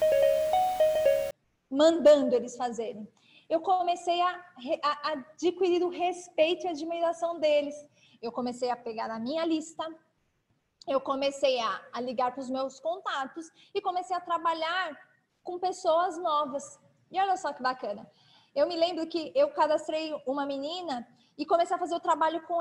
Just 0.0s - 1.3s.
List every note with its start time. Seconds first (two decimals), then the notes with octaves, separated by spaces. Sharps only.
0.02 D#5
0.12 C#5
0.22 D#5
0.53 F#5
0.80 D#5
0.95 D#5
1.06 C#5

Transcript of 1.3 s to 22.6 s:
mandando eles fazerem. Eu comecei a, a, a adquirir o respeito e admiração deles. Eu comecei a pegar a minha lista, eu comecei a, a ligar para os meus contatos e comecei a trabalhar com pessoas novas. E olha só que bacana. Eu me lembro que eu cadastrei uma menina e comecei a fazer o trabalho com